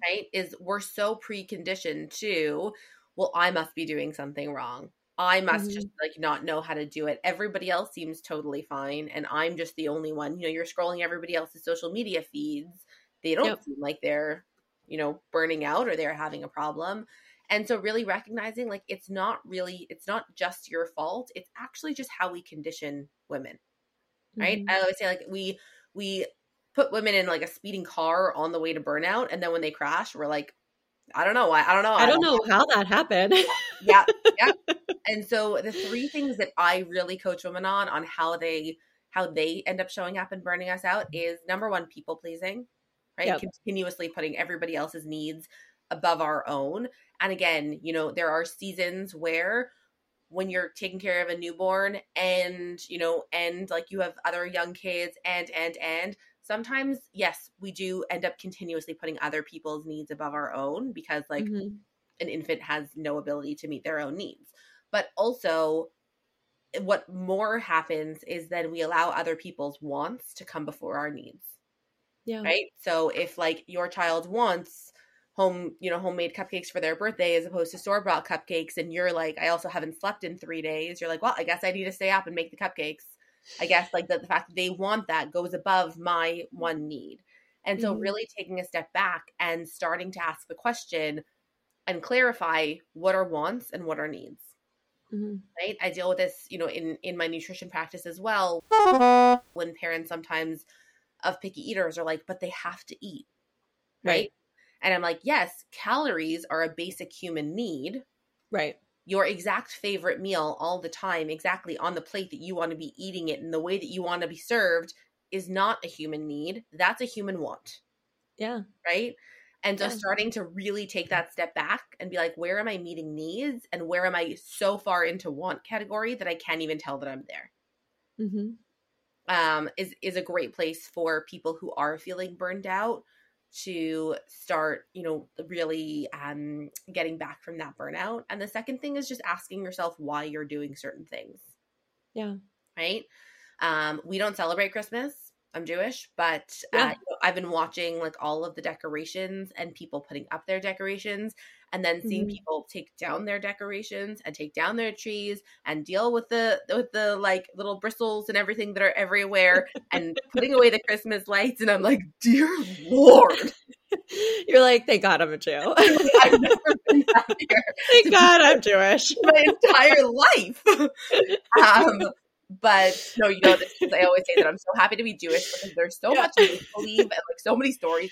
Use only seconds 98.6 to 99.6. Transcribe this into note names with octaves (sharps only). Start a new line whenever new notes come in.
A4
G#4
F#4
C4
B3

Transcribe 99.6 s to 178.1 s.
When parents sometimes of picky eaters are like, but they have to eat. Right. right. And I'm like, yes, calories are a basic human need. Right. Your exact favorite meal all the time, exactly on the plate that you want to be eating it and the way that you want to be served is not a human need. That's a human want. Yeah. Right. And so yeah. starting to really take that step back and be like, where am I meeting needs and where am I so far into want category that I can't even tell that I'm there? Mm-hmm. Um, is is a great place for people who are feeling burned out to start, you know, really um, getting back from that burnout. And the second thing is just asking yourself why you're doing certain things. Yeah. Right. Um, we don't celebrate Christmas. I'm Jewish, but uh, yeah. uh, I've been watching like all of the decorations and people putting up their decorations and then seeing mm-hmm. people take down their decorations and take down their trees and deal with the with the like little bristles and everything that are everywhere and putting away the Christmas lights and I'm like, dear lord. You're like, thank God I'm a Jew. I've never been Thank God I'm Jewish. My entire life. Um, but no, you know, this is, I always say that I'm so happy to be Jewish because there's so yeah. much to believe and like so many stories.